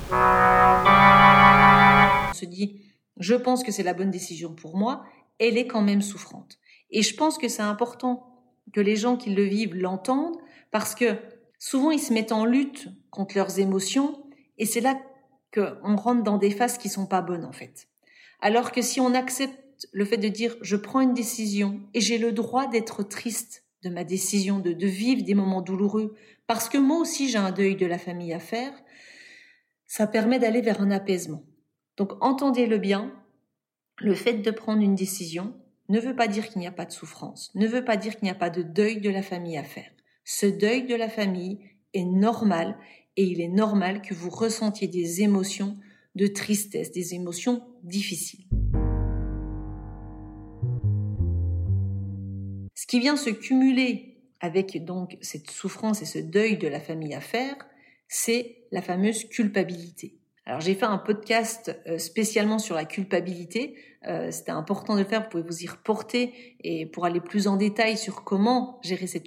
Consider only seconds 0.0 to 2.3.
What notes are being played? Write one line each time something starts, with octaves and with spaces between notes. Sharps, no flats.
B2 F#3
C#3 G3 B5 C#6 D6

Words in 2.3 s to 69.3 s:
se dit je pense que c'est la bonne décision pour moi, elle est quand même souffrante. Et je pense que c'est important que les gens qui le vivent l'entendent parce que souvent ils se mettent en lutte contre leurs émotions et c'est là qu'on rentre dans des phases qui sont pas bonnes en fait. Alors que si on accepte le fait de dire je prends une décision et j'ai le droit d'être triste de ma décision, de, de vivre des moments douloureux, parce que moi aussi j'ai un deuil de la famille à faire, ça permet d'aller vers un apaisement. Donc entendez-le bien, le fait de prendre une décision ne veut pas dire qu'il n'y a pas de souffrance, ne veut pas dire qu'il n'y a pas de deuil de la famille à faire. Ce deuil de la famille est normal et il est normal que vous ressentiez des émotions de tristesse, des émotions difficiles. Ce qui vient se cumuler avec donc cette souffrance et ce deuil de la famille à faire, c'est la fameuse culpabilité. Alors j'ai fait un podcast euh, spécialement sur la culpabilité. Euh, C'était important de le faire. Vous pouvez vous y reporter et pour aller plus en détail sur comment gérer cette